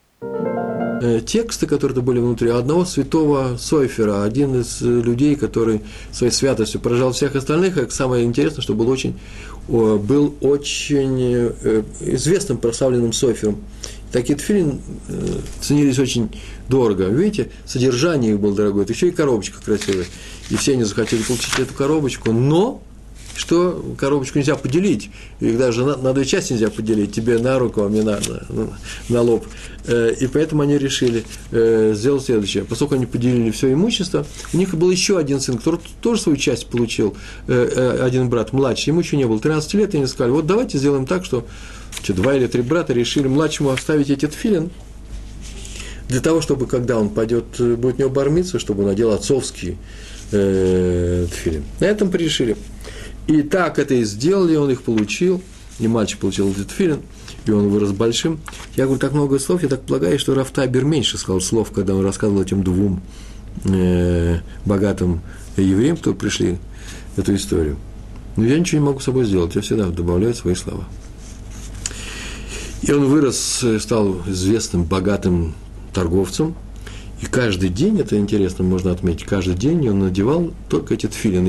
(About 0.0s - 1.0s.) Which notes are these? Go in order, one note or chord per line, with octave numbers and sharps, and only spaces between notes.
C2 A#4
A4
A#2 F3 A#3
C5
C2 F5
E5
A#2 F3 A#3 F5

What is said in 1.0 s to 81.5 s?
тексты, которые были внутри, одного святого Сойфера, один из людей, который своей святостью поражал всех остальных, и самое интересное, что был очень, был очень известным прославленным Сойфером такие тфилин э, ценились очень дорого. Видите, содержание их было дорогое, это еще и коробочка красивая. И все они захотели получить эту коробочку, но что коробочку нельзя поделить, их даже на, на две части нельзя поделить, тебе на руку, а мне на, на, на лоб. Э, и поэтому они решили э, сделать следующее. Поскольку они поделили все имущество, у них был еще один сын, который тоже свою часть получил, один брат младший, ему еще не было 13 лет, и они сказали, вот давайте сделаем так, что что два или три брата решили младшему оставить этот филин, для того, чтобы, когда он пойдет, э, будет у него бормиться, чтобы он надел отцовский э, тфилин. На этом порешили. И так это и сделали, он их получил, и мальчик получил этот филин, и он вырос большим. Я говорю, так много слов, я так полагаю, что Рафтабер меньше сказал слов, когда он рассказывал этим двум э, богатым евреям, кто пришли эту историю. Но я ничего не могу с собой сделать, я всегда добавляю свои слова. И он вырос, э, стал известным, богатым торговцем. И каждый день, это интересно, можно отметить, каждый день он надевал только эти тфилины.